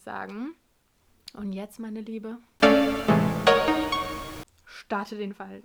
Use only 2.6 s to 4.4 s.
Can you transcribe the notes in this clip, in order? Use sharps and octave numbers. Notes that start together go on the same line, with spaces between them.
A3 C#4 A4 D5 F5
A2 C3 E3 G#3 A3
A#4 C#5 D#5 F#5
D#4
C#6